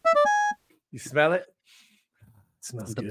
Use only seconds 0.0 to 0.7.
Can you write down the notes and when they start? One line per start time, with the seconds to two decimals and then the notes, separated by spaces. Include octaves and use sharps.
0.05 E5
0.15 D5
0.25 G#5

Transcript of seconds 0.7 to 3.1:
You smell it? It smells The good.